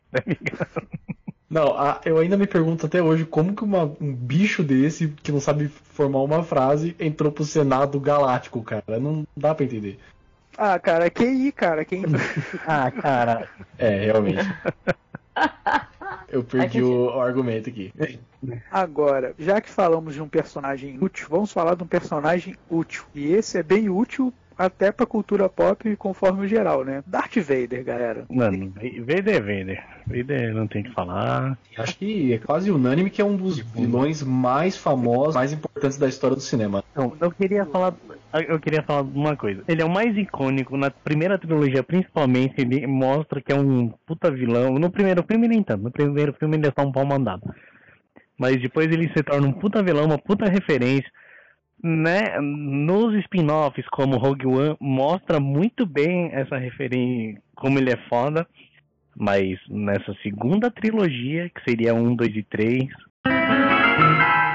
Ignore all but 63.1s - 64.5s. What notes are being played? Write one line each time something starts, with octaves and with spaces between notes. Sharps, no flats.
C4 E4
A3 C4 C#4
E4 F#4 G#4 E5
A#4 F5
D#3 F4 E6
G#5 A5 B5 C6 G6